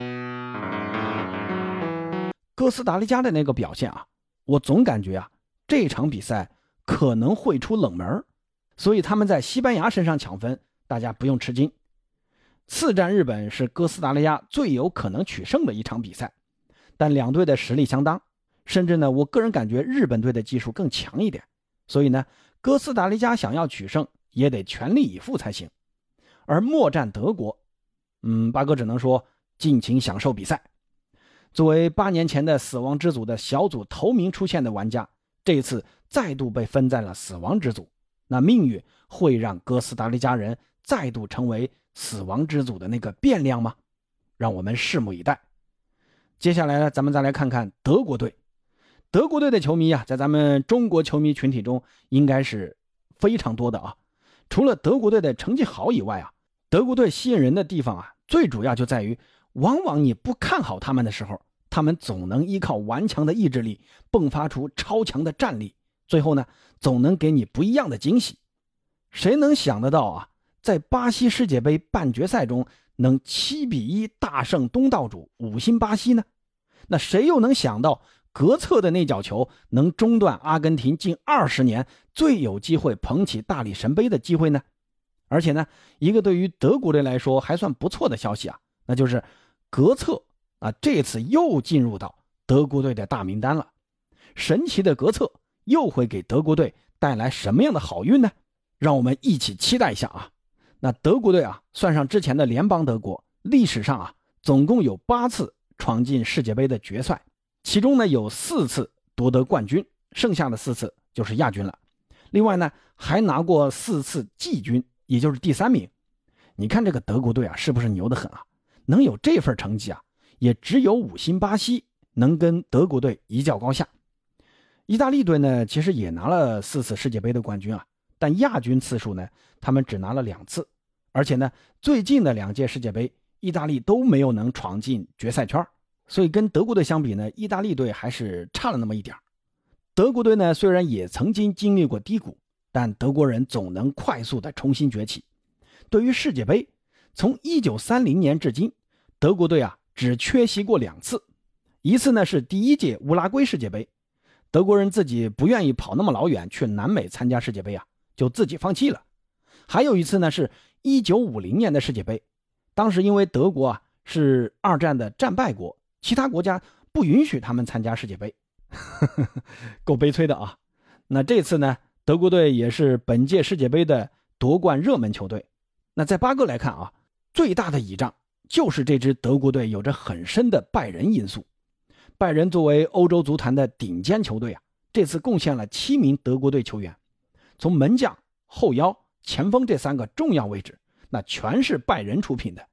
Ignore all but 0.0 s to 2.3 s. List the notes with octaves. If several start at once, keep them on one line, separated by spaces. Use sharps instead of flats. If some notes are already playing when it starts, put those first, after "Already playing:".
Already playing: B2
G#2
F#2
G#2
A2
G#2
F#2
G#2
F#3
E3
F#3